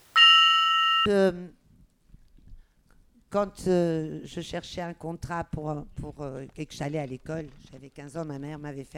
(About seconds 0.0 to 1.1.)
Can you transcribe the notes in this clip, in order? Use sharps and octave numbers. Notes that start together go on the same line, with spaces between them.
E6 A#6 F7 F#7